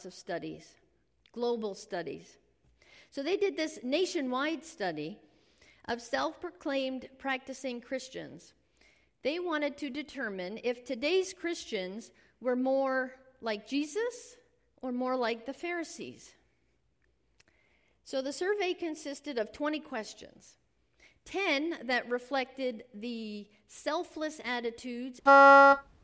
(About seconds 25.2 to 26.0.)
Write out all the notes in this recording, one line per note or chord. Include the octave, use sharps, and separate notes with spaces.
C#4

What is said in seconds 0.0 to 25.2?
of studies, global studies, so they did this nationwide study of self proclaimed practicing Christians. They wanted to determine if today's Christians were more like Jesus or more like the Pharisees. So the survey consisted of 20 questions 10 that reflected the selfless attitudes